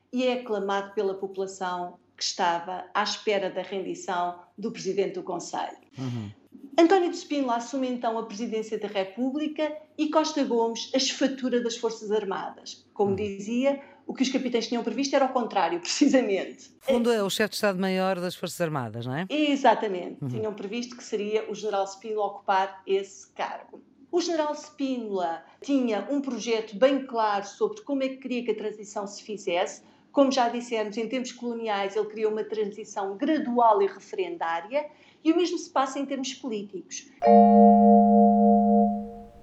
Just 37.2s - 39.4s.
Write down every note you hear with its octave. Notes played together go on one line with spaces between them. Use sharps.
G#3 A#4 D5 F5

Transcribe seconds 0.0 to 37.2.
e é aclamado pela população que estava à espera da rendição do Presidente do Conselho. Uhum. António de Spínola assume então a presidência da República e Costa Gomes a esfatura das Forças Armadas. Como hum. dizia, o que os capitães tinham previsto era o contrário, precisamente. Fundo é o chefe de Estado-Maior das Forças Armadas, não é? Exatamente. Uhum. Tinham previsto que seria o general Spínola ocupar esse cargo. O general Spínola tinha um projeto bem claro sobre como é que queria que a transição se fizesse. Como já dissemos, em tempos coloniais ele queria uma transição gradual e referendária e o mesmo se passa em termos políticos.